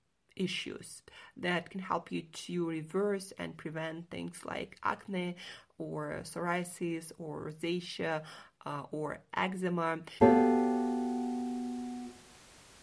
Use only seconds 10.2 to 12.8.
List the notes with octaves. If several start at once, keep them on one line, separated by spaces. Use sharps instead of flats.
B3 F#4 G4 A4 C#5 F5